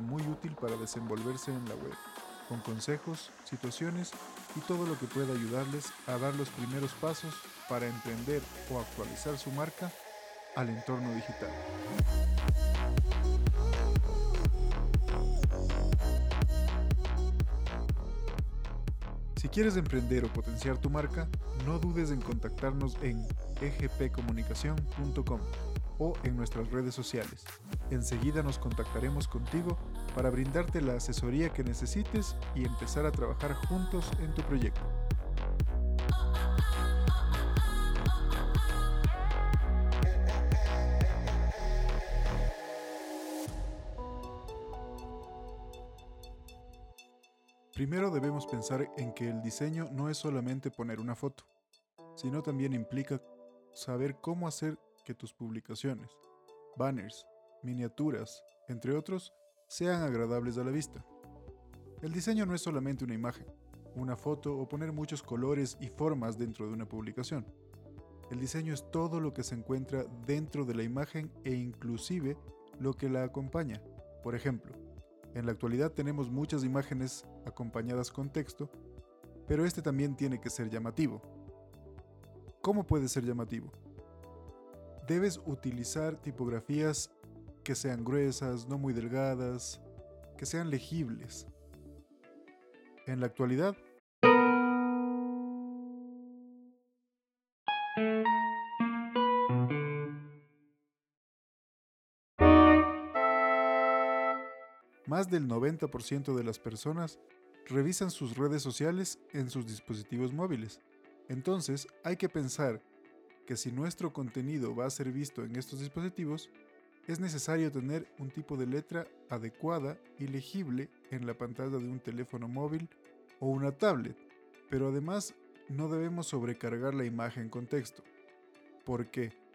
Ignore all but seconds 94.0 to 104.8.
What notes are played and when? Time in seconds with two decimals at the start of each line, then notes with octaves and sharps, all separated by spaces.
94.23 B3 A#4
97.68 G#5
97.97 A3
98.25 A#5
98.80 A#3
99.15 B4
99.49 B2
99.70 D3
102.41 E2 D#4 F#4 D5
103.15 C4 A4 E5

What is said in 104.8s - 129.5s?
más del 90% de las personas revisan sus redes sociales en sus dispositivos móviles. Entonces, hay que pensar que si nuestro contenido va a ser visto en estos dispositivos, es necesario tener un tipo de letra adecuada y legible en la pantalla de un teléfono móvil o una tablet, pero además no debemos sobrecargar la imagen con texto, porque